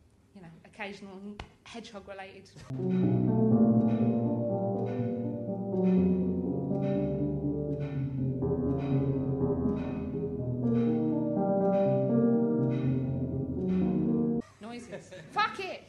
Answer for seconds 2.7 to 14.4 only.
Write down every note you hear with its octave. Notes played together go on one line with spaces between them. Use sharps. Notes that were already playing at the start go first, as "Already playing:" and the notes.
Already playing: C3
F#3
B1
A3
A#2
B3
A#2
D4
G3
B3
A#2
D4
G3
F#3
F2
B3
C#3
G3
D2
D2
D3
C#3
F1
F1
E2
C#3
F1
F1
E2
G#3
E2
E2
B2
A#3
D#3
D4
G3
G3
C3
A#3
D#3
C3
F1
F1
E2
F#3
D#2
A#3